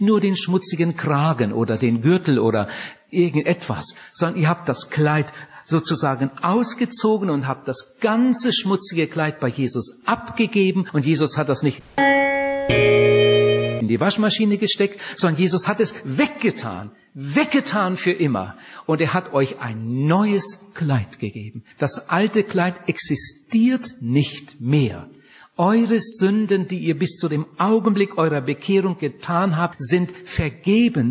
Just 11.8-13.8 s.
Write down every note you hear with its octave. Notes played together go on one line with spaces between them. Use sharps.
C#4
A#2 G#4 D#5